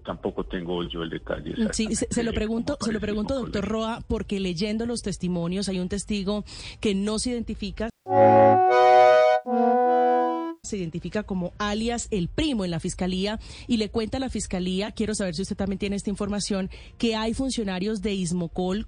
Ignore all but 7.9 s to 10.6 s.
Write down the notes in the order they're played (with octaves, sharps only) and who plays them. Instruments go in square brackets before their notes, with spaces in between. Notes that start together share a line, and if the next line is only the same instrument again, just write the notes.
[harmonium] A2 C#4 [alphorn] F#4
[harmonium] B4 D#5 F#5
[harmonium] A#3 [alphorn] B3
[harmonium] E4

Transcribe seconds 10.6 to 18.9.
se identifica como alias el primo en la fiscalía y le cuenta a la fiscalía, quiero saber si usted también tiene esta información, que hay funcionarios de Ismocol